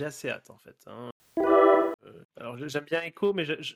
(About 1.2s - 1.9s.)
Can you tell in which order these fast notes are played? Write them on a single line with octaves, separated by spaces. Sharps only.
E4 G4 B4 D5 E5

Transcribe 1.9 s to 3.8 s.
Euh, alors j'aime bien Echo, mais